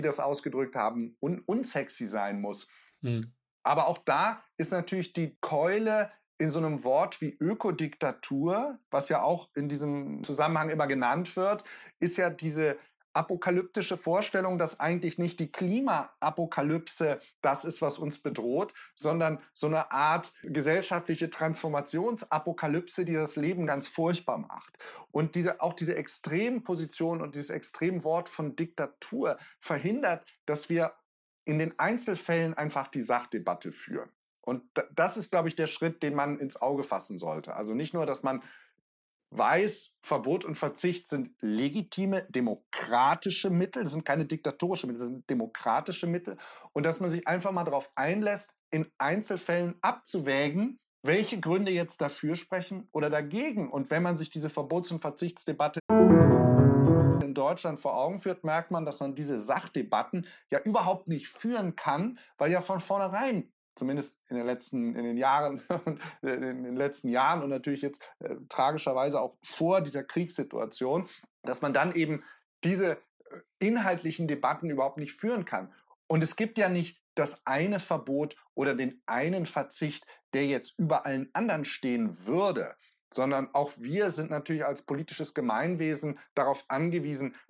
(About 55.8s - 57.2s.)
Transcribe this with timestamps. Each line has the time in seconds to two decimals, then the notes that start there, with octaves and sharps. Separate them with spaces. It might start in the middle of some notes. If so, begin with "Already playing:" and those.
55.89 A3
55.99 F#3
56.10 E3
56.20 C#3
56.30 B2
56.58 C#3
56.87 E3
56.98 C#3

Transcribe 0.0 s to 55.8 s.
das ausgedrückt haben, un unsexy sein muss. Mhm. Aber auch da ist natürlich die Keule in so einem Wort wie Ökodiktatur, was ja auch in diesem Zusammenhang immer genannt wird, ist ja diese apokalyptische Vorstellung, dass eigentlich nicht die Klimaapokalypse das ist, was uns bedroht, sondern so eine Art gesellschaftliche Transformationsapokalypse, die das Leben ganz furchtbar macht. Und diese, auch diese Extremposition und dieses Extremwort von Diktatur verhindert, dass wir in den Einzelfällen einfach die Sachdebatte führen. Und das ist, glaube ich, der Schritt, den man ins Auge fassen sollte. Also nicht nur, dass man weiß, Verbot und Verzicht sind legitime, demokratische Mittel. Das sind keine diktatorische Mittel, das sind demokratische Mittel. Und dass man sich einfach mal darauf einlässt, in Einzelfällen abzuwägen, welche Gründe jetzt dafür sprechen oder dagegen. Und wenn man sich diese Verbots- und Verzichtsdebatte